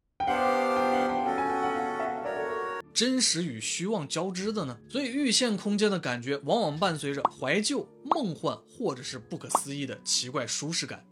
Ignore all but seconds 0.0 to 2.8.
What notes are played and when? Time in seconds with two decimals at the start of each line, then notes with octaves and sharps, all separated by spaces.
0.20 G5
0.27 B3 D4 G4 C5 F5 F#5
0.76 G5
0.93 F#5
1.09 G5
1.25 C#4 F#4 A4 G5
1.38 G#5
1.50 G5
1.63 F#5
1.75 F5
1.99 E5
2.24 F#4 A#4 C#5 D5
2.36 A4
2.48 A4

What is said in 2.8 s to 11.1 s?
真实与虚妄交织的呢，所以预线空间的感觉往往伴随着怀旧、梦幻或者是不可思议的奇怪舒适感。